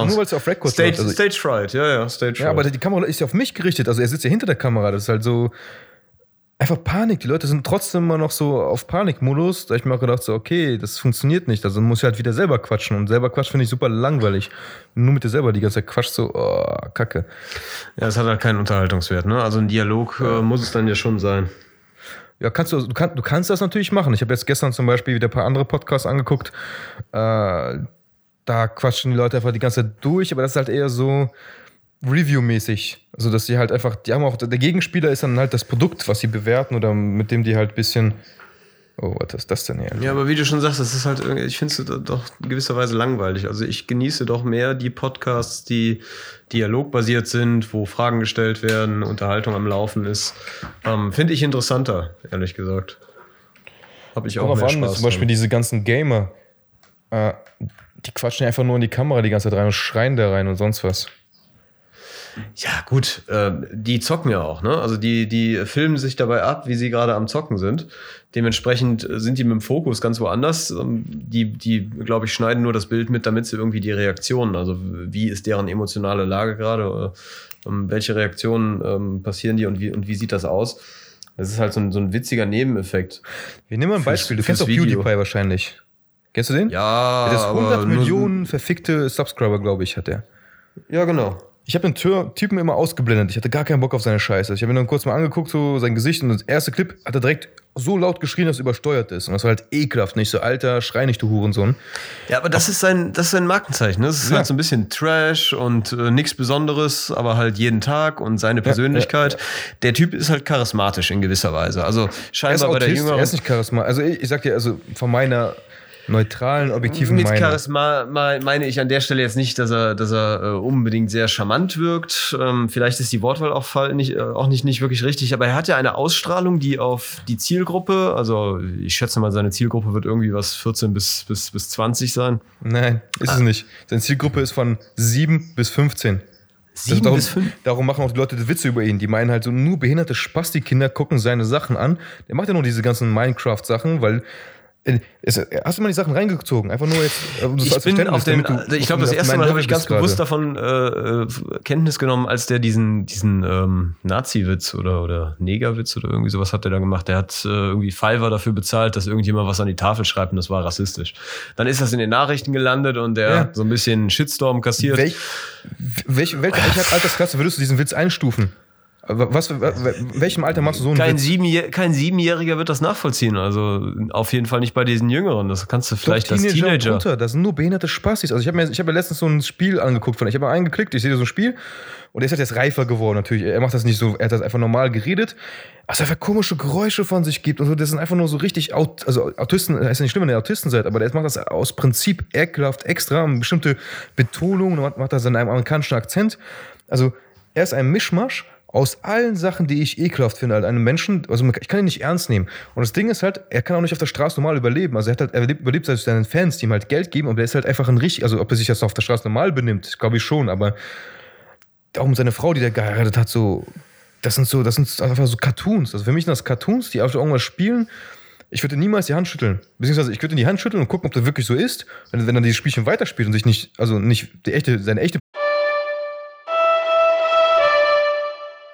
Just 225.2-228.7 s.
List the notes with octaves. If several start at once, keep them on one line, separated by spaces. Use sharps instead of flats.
D5
E5
E5
E5
D5